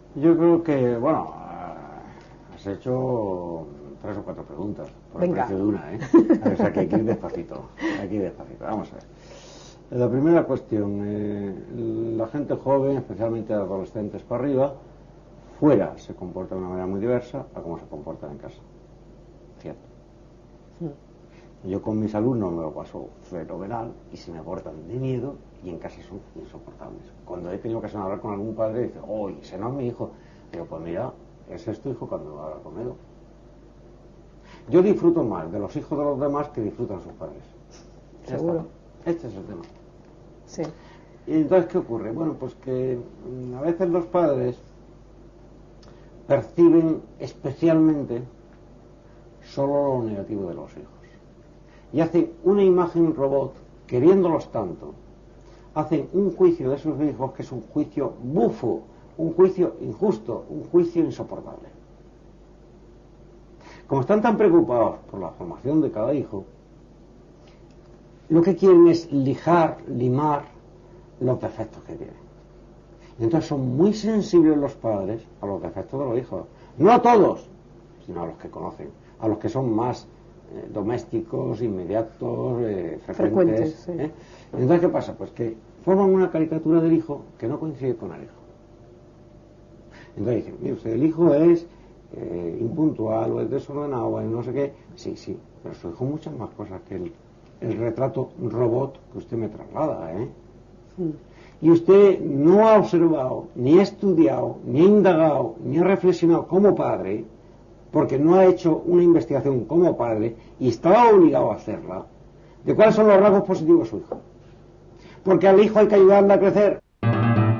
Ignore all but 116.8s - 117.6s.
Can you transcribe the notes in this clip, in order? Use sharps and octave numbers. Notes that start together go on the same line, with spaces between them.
A#2
A2
A#2
A2